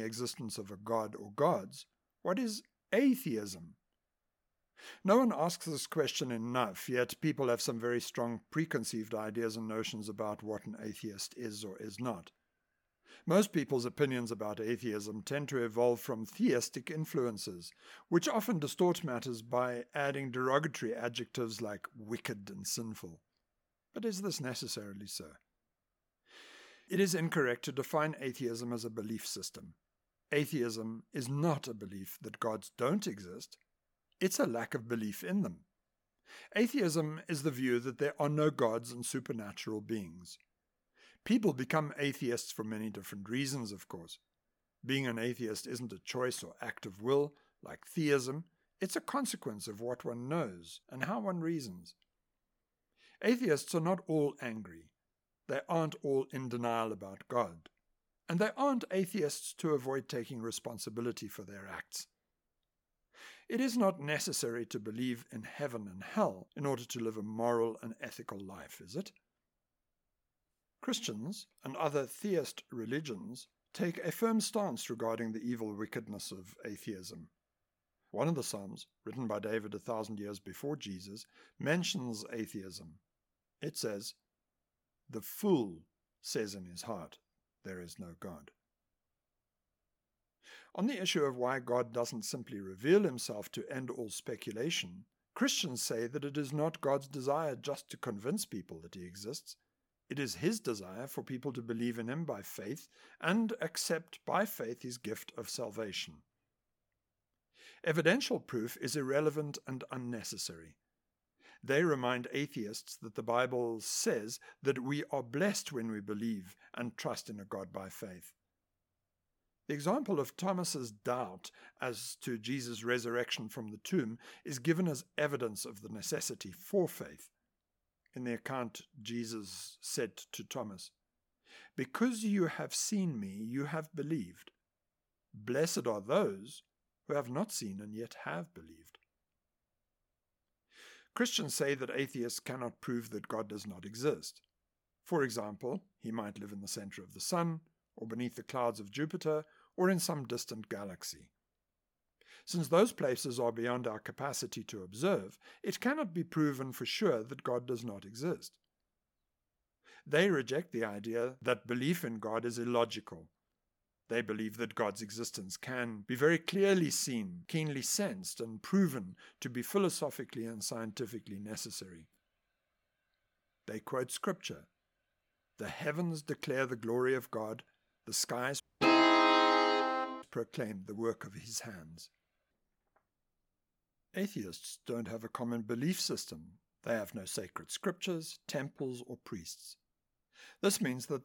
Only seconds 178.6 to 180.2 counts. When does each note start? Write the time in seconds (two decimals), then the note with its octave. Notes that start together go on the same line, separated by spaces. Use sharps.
178.82 C4 D#4 E4 G#4 C5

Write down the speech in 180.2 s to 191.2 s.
proclaim the work of his hands. Atheists don't have a common belief system. They have no sacred scriptures, temples, or priests. This means that